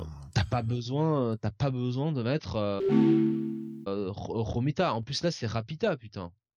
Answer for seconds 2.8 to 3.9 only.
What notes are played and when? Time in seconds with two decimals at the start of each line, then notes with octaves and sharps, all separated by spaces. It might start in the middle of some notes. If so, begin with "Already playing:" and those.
Already playing: G4
2.88 D3 A3 C4 E4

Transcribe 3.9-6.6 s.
Romita. En plus là, c'est Rapita, putain.